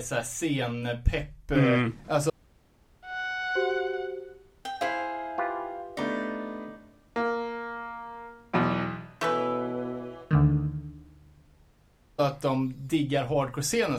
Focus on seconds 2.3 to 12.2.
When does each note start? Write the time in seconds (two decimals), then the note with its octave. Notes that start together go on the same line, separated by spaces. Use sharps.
3.06 F#5
3.55 F#4 G4 C5
4.65 G5
4.81 E4 G#4 C5 F5
5.38 F4 G4 B4
5.97 A3 B3 D4 D#4 D5
7.16 A#3
8.54 B1 E2 B2
9.21 B2 E3 A3 C#4 B4
10.31 D2 D3 D#3